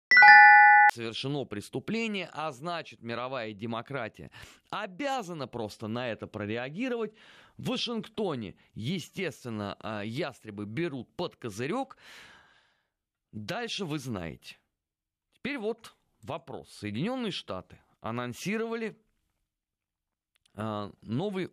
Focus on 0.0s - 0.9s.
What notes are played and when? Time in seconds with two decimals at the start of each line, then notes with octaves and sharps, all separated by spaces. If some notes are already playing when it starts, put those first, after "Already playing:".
0.11 B6
0.17 F#6
0.22 G#5
0.28 A6